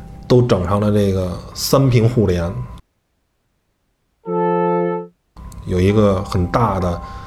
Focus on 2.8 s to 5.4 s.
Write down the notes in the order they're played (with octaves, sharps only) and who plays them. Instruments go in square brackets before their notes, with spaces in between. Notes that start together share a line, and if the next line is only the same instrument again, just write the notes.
[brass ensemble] F3 A4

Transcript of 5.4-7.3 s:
有一个很大的